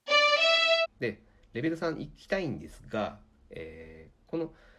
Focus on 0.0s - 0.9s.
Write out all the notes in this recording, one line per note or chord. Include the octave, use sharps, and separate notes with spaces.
D5
E5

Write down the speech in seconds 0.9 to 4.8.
で、レベル3行きたいんですが、えーこの